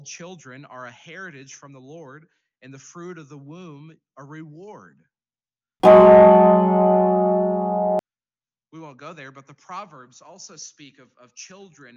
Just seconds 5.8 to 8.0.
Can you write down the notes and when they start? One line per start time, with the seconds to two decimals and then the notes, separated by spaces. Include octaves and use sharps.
5.83 F#3 G#3 A4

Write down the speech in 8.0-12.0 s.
We won't go there, but the Proverbs also speak of, of children